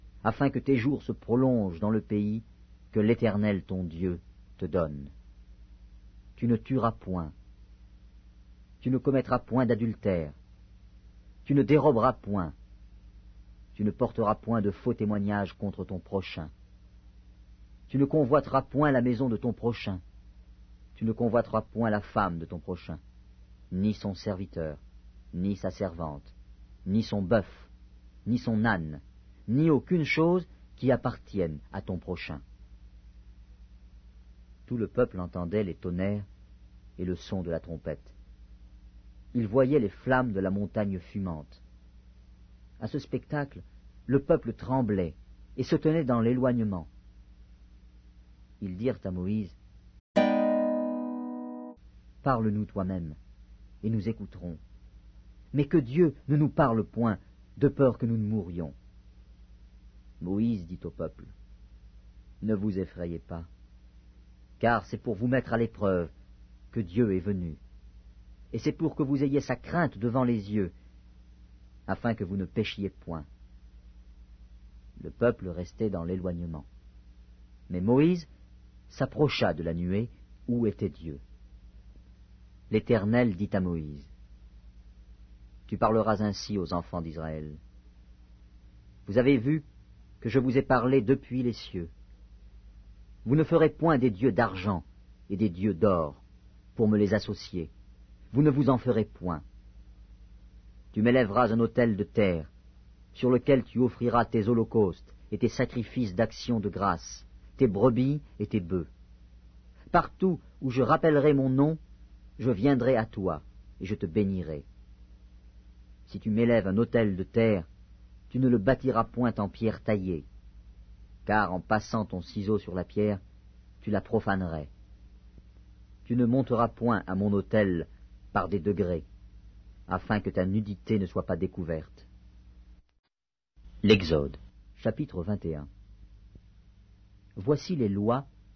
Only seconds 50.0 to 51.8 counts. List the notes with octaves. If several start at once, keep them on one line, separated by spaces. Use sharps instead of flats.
G#3 B3 D#4 D5 D#5 G5